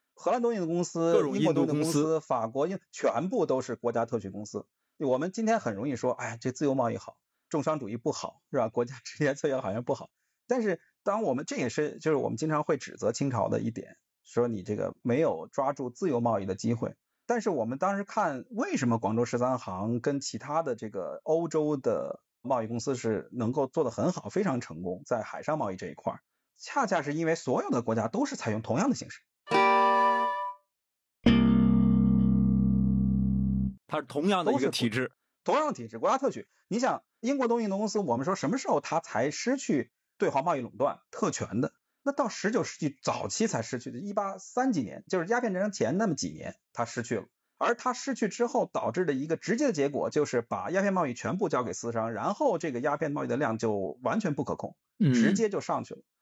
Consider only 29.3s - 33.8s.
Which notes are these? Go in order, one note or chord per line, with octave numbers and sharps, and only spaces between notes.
A#3 G4 D5 B5
C2 A#3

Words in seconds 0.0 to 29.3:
荷兰东印度公司、各种英国东印度公司司、法国印全部都是国家特许公司。我们今天很容易说，哎，这自由贸易好，重商主义不好，是吧？国家直接策略好像不好。但是，当我们这也是就是我们经常会指责清朝的一点，说你这个没有抓住自由贸易的机会。但是我们当时看，为什么广州十三行跟其他的这个欧洲的贸易公司是能够做得很好，非常成功，在海上贸易这一块儿，恰恰是因为所有的国家都是采用同样的形式。